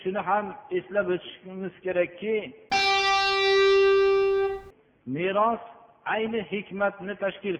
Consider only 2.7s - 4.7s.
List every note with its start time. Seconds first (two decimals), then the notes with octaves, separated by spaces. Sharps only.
2.72 G4 G5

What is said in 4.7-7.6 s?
meros ayni hikmatni tashkil